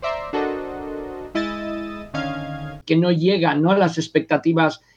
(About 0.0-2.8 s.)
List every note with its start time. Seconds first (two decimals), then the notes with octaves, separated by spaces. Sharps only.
0.02 C5 D5 E5 A#5 C6
0.33 D4 F#4 A4 A#4 C5 D#5
1.35 G#3 E4 D#5 D#6 E6 A6
2.14 D3 D#3 C#4 D#5 F5 G#6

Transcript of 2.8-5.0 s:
que no llegan ¿no? a las expectativas